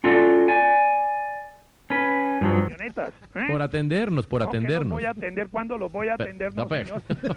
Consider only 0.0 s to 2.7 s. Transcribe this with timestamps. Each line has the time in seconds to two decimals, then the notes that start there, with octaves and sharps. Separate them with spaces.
0.04 C#4 F4 F#4 A4 D5
0.48 D5 G#5
1.90 C#4 B4
2.41 G2 F3 F#3